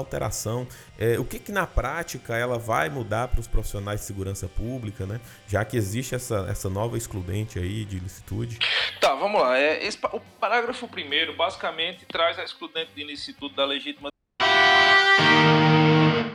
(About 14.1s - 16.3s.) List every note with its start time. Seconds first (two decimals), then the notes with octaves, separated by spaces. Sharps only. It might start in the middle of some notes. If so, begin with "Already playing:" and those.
14.41 E4 F4 G4 F#5
15.19 A2 D#3 A#3 A#4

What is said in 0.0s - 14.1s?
alteração. É, o que, que na prática ela vai mudar para os profissionais de segurança pública, né? Já que existe essa, essa nova excludente aí de ilicitude. Tá, vamos lá. É, esse, o parágrafo primeiro basicamente traz a excludente de ilicitude da legítima